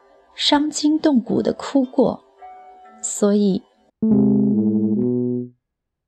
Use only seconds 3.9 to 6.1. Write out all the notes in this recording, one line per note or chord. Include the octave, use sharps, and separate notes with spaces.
A3
C3 G#3
A2
B2